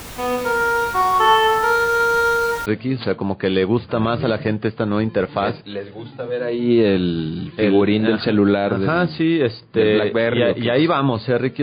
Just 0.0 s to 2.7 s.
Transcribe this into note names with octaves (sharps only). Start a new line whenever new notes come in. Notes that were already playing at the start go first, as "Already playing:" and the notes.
B3
A#4
F#4
A4
A#4